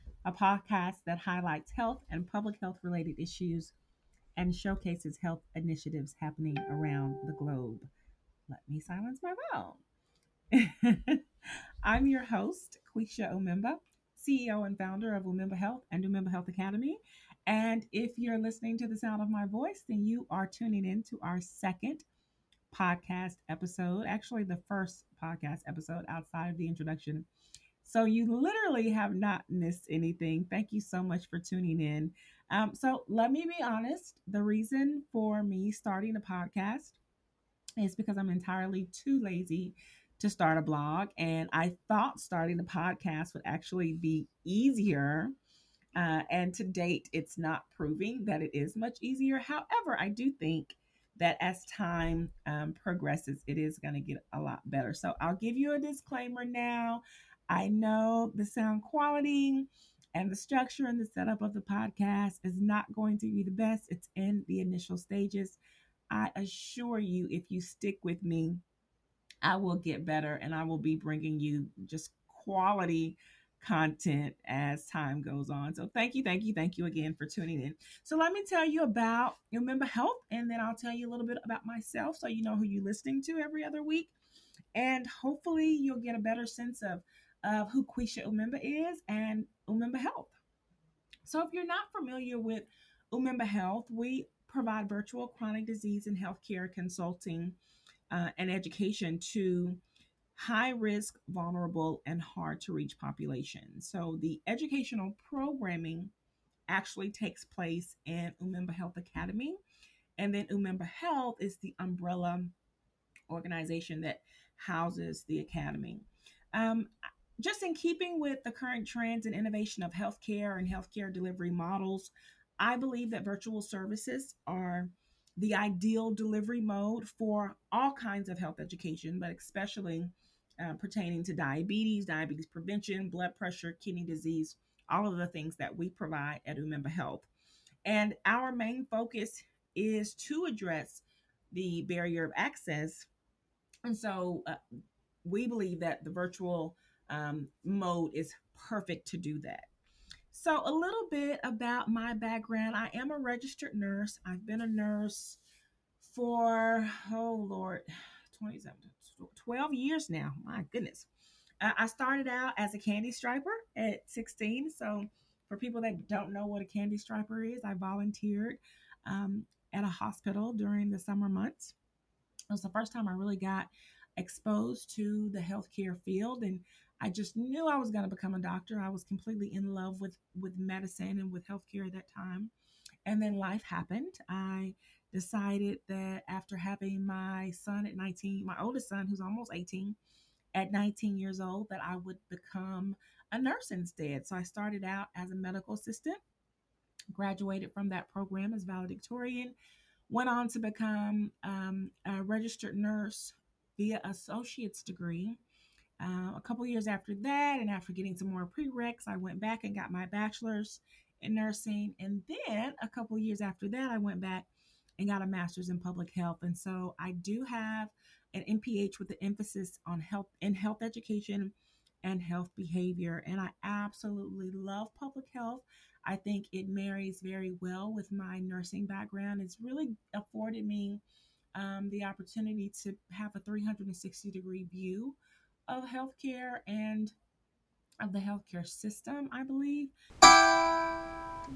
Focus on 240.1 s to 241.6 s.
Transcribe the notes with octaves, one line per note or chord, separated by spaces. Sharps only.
E4 F#5 G5 D6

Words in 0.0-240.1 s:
a podcast that highlights health and public health related issues and showcases health initiatives happening around the globe. Let me silence my phone. I'm your host, Quisha Umemba, CEO and founder of Umemba Health and Umemba Health Academy. And if you're listening to the sound of my voice, then you are tuning in to our second podcast episode, actually, the first podcast episode outside of the introduction. So, you literally have not missed anything. Thank you so much for tuning in. Um, so, let me be honest the reason for me starting a podcast is because I'm entirely too lazy to start a blog. And I thought starting a podcast would actually be easier. Uh, and to date, it's not proving that it is much easier. However, I do think that as time um, progresses, it is going to get a lot better. So I'll give you a disclaimer now. I know the sound quality and the structure and the setup of the podcast is not going to be the best. It's in the initial stages. I assure you, if you stick with me, I will get better and I will be bringing you just quality content as time goes on. So thank you, thank you, thank you again for tuning in. So let me tell you about Umemba Health, and then I'll tell you a little bit about myself so you know who you're listening to every other week. And hopefully you'll get a better sense of, of who Quisha Umemba is and Umemba Health. So if you're not familiar with Umemba Health, we provide virtual chronic disease and healthcare consulting uh, and education to high risk, vulnerable, and hard to reach populations. So the educational programming actually takes place in Umemba Health Academy. And then Umemba Health is the umbrella organization that houses the academy. Um, just in keeping with the current trends and innovation of healthcare and healthcare delivery models, I believe that virtual services are the ideal delivery mode for all kinds of health education, but especially uh, pertaining to diabetes, diabetes prevention, blood pressure, kidney disease, all of the things that we provide at Umemba Health. And our main focus is to address the barrier of access. And so uh, we believe that the virtual um, mode is perfect to do that. So, a little bit about my background I am a registered nurse. I've been a nurse for, oh Lord, 27, 12 years now. My goodness. I started out as a candy striper at 16. So, for people that don't know what a candy striper is, I volunteered um, at a hospital during the summer months. It was the first time I really got exposed to the healthcare field and I just knew I was going to become a doctor. I was completely in love with with medicine and with healthcare at that time. And then life happened. I decided that after having my son at 19, my oldest son, who's almost 18, at 19 years old, that I would become a nurse instead. So I started out as a medical assistant, graduated from that program as valedictorian, went on to become um, a registered nurse via associate's degree. Uh, a couple years after that, and after getting some more prereqs, I went back and got my bachelor's in nursing. And then a couple years after that, I went back and got a master's in public health. And so I do have an MPH with an emphasis on health in health education and health behavior. And I absolutely love public health. I think it marries very well with my nursing background. It's really afforded me um, the opportunity to have a 360 degree view of healthcare and of the healthcare system, I believe.